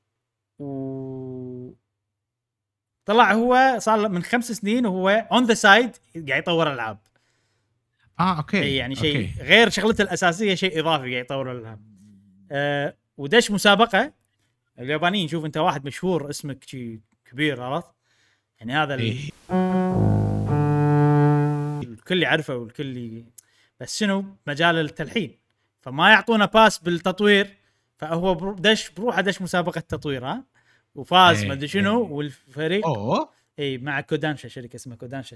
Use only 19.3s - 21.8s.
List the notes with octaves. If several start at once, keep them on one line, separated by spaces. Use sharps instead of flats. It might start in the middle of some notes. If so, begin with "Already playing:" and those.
F#3
G#1
D3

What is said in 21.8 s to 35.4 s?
الكل يعرفه والكل بس شنو؟ مجال التلحين. فما يعطونا باس بالتطوير فهو دش بروحه دش مسابقة تطوير ها؟ وفاز إيه، ما ادري شنو إيه. والفريق أوه. إي مع كودانشا شركة اسمها كودانشا.